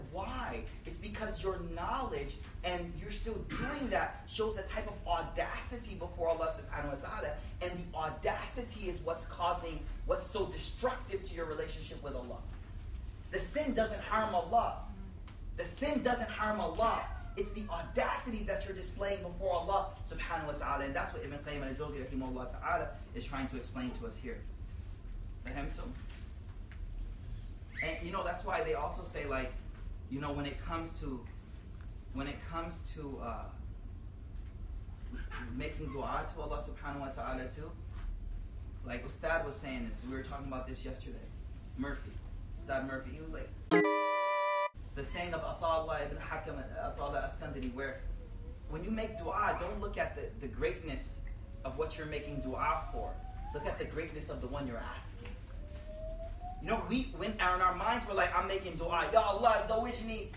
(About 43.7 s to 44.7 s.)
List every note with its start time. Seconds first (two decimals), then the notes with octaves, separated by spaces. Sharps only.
43.71 F3 D#4 G#4 B6
43.84 D5 B5